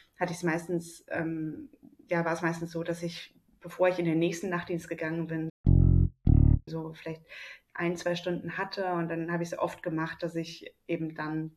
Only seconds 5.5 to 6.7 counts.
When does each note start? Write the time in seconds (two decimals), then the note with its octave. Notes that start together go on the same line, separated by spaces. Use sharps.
5.66 F1
6.27 D1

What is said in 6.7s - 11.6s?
so vielleicht ein, zwei Stunden hatte und dann habe ich es oft gemacht, dass ich eben dann